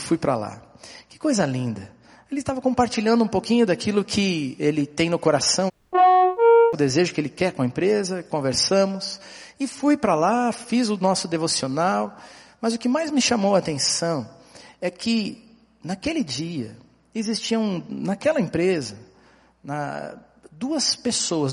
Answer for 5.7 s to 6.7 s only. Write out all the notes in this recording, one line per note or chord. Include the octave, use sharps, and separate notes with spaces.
F#4
A#4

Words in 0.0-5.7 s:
e fui para lá. Que coisa linda. Ele estava compartilhando um pouquinho daquilo que ele tem no coração,